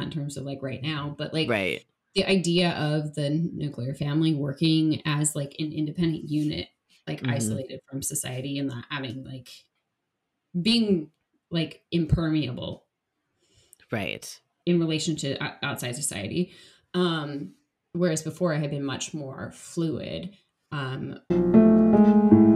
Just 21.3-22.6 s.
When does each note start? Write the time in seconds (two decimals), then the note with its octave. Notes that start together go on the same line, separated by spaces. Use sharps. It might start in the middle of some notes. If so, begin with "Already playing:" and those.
Already playing: B1 F3
21.54 A3
21.93 G#3
22.31 A2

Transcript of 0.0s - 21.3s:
in terms of like right now. But like Right. the idea of the nuclear family working as like an independent unit, like Mhm. isolated from society, and not having like being like impermeable Right. in relation to outside society. Um, whereas before, I had been much more fluid, um,